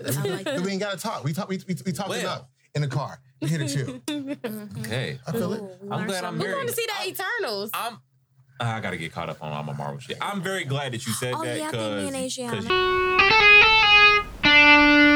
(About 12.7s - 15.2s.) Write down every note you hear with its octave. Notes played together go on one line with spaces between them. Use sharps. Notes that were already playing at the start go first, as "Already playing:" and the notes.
Already playing: F#4
G4
A4
G#4
A4
G#4
D4